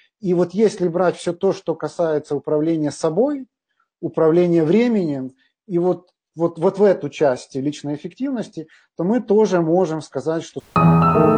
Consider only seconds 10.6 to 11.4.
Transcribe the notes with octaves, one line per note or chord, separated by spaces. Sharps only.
E2 D#6
E6
D#3 A3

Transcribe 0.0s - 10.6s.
И вот если брать все то, что касается управления собой, управления временем, и вот вот, вот в эту часть личной эффективности, то мы тоже можем сказать, что